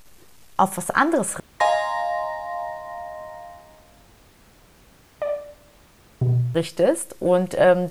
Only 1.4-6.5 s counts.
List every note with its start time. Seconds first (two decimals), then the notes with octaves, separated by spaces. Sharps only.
1.60 D#5 F5 G#5 A#5 C6 A#6
5.22 D5
6.21 B2